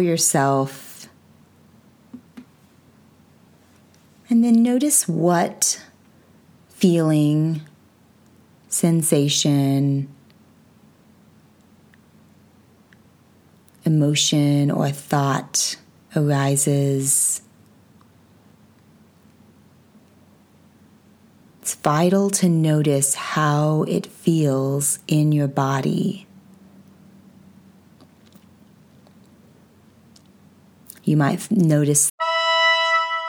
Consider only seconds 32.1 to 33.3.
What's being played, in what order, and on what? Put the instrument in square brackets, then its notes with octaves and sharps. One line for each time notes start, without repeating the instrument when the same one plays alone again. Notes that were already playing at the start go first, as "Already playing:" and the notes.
[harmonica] E5 [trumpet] B5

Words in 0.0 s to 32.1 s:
yourself. And then notice what feeling, sensation, emotion, or thought arises. It's vital to notice how it feels in your body. You might notice